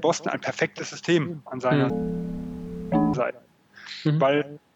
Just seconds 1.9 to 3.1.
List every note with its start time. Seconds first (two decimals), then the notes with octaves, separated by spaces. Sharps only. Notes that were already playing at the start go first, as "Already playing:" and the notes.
Already playing: F3 G#3 B3 A4
2.92 E3 A3 D4